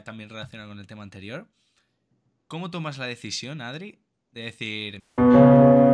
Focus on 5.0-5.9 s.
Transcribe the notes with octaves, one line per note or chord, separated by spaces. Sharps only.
B2 B3
C#3 C#4